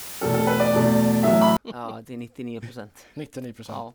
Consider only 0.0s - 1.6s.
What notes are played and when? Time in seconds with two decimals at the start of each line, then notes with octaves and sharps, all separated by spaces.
0.21 E2 B2 A3 A4
0.34 A4
0.47 B4
0.60 D5
0.73 E2 B2 A3
1.23 A1 A2 F#3 A3 E5
1.41 B5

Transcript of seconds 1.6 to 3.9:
Ja, det är 99 procent. 99 procent, ja.